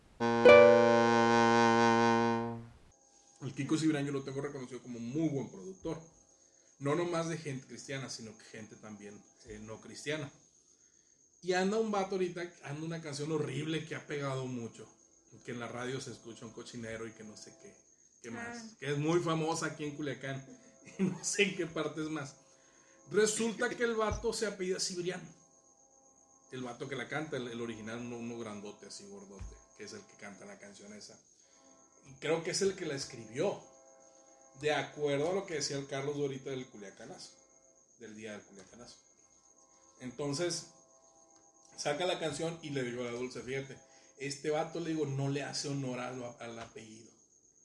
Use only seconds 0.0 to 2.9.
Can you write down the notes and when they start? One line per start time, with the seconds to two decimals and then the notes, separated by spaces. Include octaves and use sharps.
0.21 A#2
0.45 B4 D5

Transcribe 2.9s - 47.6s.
El Kiko Cibrián yo lo tengo reconocido como muy buen productor. No nomás de gente cristiana, sino que gente también eh, no cristiana. Y anda un vato ahorita, anda una canción horrible que ha pegado mucho. Que en la radio se escucha un cochinero y que no sé qué, qué más. Ah. Que es muy famosa aquí en Culiacán. Y no sé en qué parte es más. Resulta que el vato se apellida Cibrián. El vato que la canta, el, el original, uno, uno grandote, así gordote, que es el que canta la canción esa. Y creo que es el que la escribió. De acuerdo a lo que decía el Carlos ahorita del Culiacanazo. Del día del Culiacanazo. Entonces, saca la canción y le digo a la Dulce, fíjate, este vato le digo, no le hace honor al, al apellido